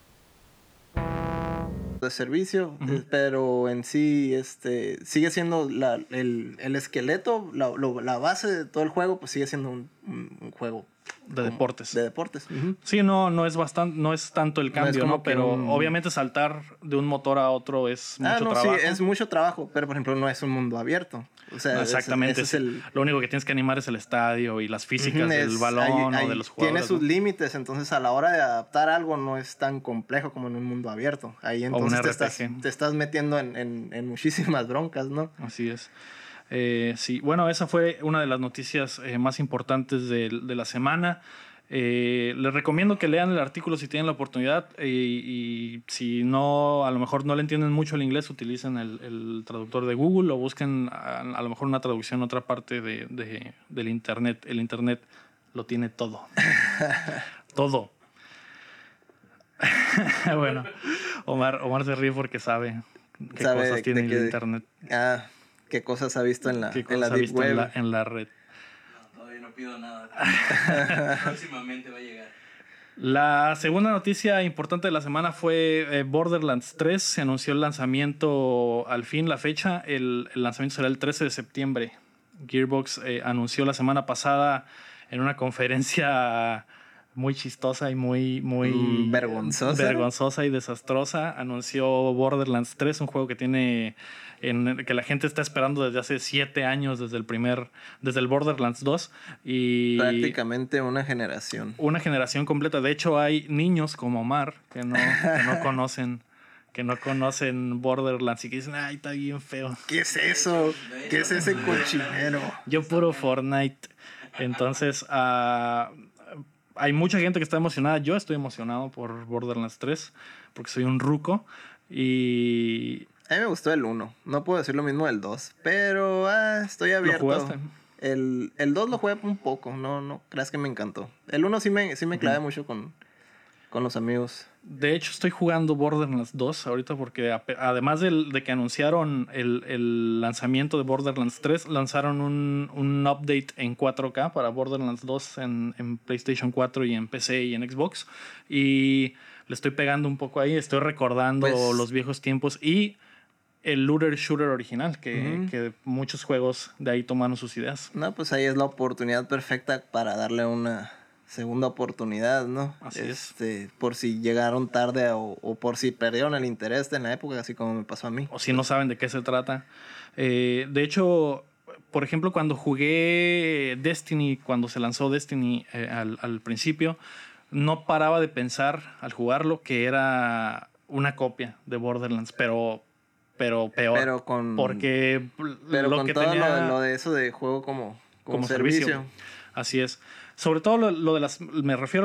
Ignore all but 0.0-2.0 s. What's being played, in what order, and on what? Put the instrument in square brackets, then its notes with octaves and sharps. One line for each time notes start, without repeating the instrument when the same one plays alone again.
[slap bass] F1 C2 B2 [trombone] E3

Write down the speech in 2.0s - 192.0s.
de servicio, eh, pero en sí este, sigue siendo la- el, el esqueleto, la, lo- la base de todo el juego, pues sigue siendo un, un- juego de como deportes. De deportes. Sí, no, no es bastante, no es tanto el cambio, ¿no? Pero un- obviamente saltar de un motor a otro es mucho Ah, no, trabajo. sí, es mucho trabajo, pero por ejemplo no es un mundo abierto. O sea, No, ese- exactamente. ese es el, Lo único que tienes que animar es el estadio y las físicas Ujú, del es- balón hay- o de los Tiene jugadores. sus ¿no? límites, entonces a la hora de adaptar algo no es tan complejo como en un mundo abierto. Ahí entonces te estás, te estás metiendo en, en- en muchísimas broncas, ¿no? Así es. Eh, sí, bueno, esa fue una de las noticias eh, más importantes de, de la semana. Eh, les recomiendo que lean el artículo si tienen la oportunidad eh, y si no, a lo mejor no le entienden mucho el inglés, utilicen el, el traductor de Google o busquen a, a lo mejor una traducción en otra parte de, de- del Internet. El Internet lo tiene todo. todo. bueno, Omar, Omar se ríe porque sabe qué Sabe cosas tiene el Internet. Ah, qué cosas ha visto en la, ¿Qué en la cosas ha Deep visto Web. en la, en la red? No, todavía no pido nada. Próximamente va a llegar. La segunda noticia importante de la semana fue eh, Borderlands 3. Se anunció el lanzamiento al fin, la fecha. El, el lanzamiento será el 13 de septiembre. Gearbox eh, anunció la semana pasada en una conferencia muy chistosa y muy, muy Mm, vergonzosa. vergonzosa y desastrosa. Anunció Borderlands 3, un juego que tiene en, que la gente está esperando desde hace siete años, desde el primer, desde el Borderlands 2. Y Prácticamente una generación. una generación completa. De hecho, hay niños como Omar que no, que no conocen, que no conocen Borderlands y que dicen, ay, está bien feo. ¿Qué es eso? ¿Qué es ese cochinero? Yo puro Fortnite. Entonces, ah, hay mucha gente que está emocionada. Yo estoy emocionado por Borderlands 3 porque soy un ruco. Y. A mí me gustó el 1. No puedo decir lo mismo del 2. Pero ah, estoy abierto. ¿Lo jugaste? El, el 2 lo jugué un poco. No, no creas que me encantó. El 1 sí me, sí me clavé mucho con, con los amigos. De hecho, estoy jugando Borderlands 2 ahorita porque además de, que anunciaron el, lanzamiento de Borderlands 3, lanzaron un, un, update en 4K para Borderlands 2 en, en, PlayStation 4 y en PC y en Xbox. Y le estoy pegando un poco ahí, estoy recordando pues los viejos tiempos y el looter shooter original, que, que, muchos juegos de ahí tomaron sus ideas. No, pues ahí es la oportunidad perfecta para darle una segunda oportunidad, ¿no? Así este, Por si llegaron tarde o, por si perdieron el interés en la época, así como me pasó a mí. O si no saben de qué se trata. Eh, de hecho, por ejemplo, cuando jugué Destiny, cuando se lanzó Destiny eh, al, principio, no paraba de pensar al jugarlo que era una copia de Borderlands, pero pero peor. Pero con. Porque pero lo con que todo tenía, lo, de, eso de juego como, como, servicio. Así es. Sobre todo lo, de las, me refiero